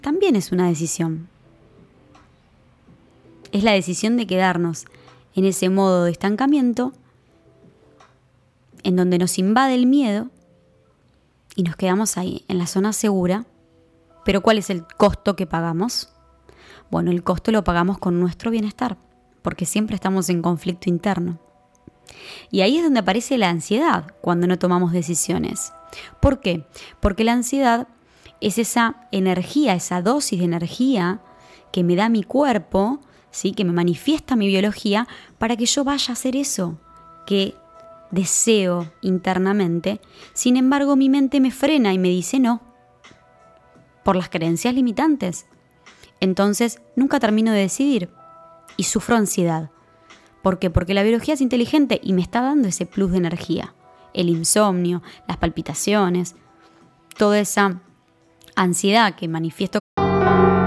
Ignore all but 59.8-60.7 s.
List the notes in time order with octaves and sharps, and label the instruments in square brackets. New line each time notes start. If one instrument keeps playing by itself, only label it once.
[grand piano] F#1 G4
F#4
F#1 G4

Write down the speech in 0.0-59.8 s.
también es una decisión. Es la decisión de quedarnos en ese modo de estancamiento, en donde nos invade el miedo y nos quedamos ahí, en la zona segura, pero ¿cuál es el costo que pagamos? Bueno, el costo lo pagamos con nuestro bienestar, porque siempre estamos en conflicto interno. Y ahí es donde aparece la ansiedad cuando no tomamos decisiones. ¿Por qué? Porque la ansiedad es esa energía, esa dosis de energía que me da mi cuerpo, ¿sí? que me manifiesta mi biología, para que yo vaya a hacer eso que deseo internamente. Sin embargo, mi mente me frena y me dice no, por las creencias limitantes. Entonces nunca termino de decidir y sufro ansiedad. ¿Por qué? Porque la biología es inteligente y me está dando ese plus de energía. el insomnio, las palpitaciones, toda esa ansiedad que manifiesto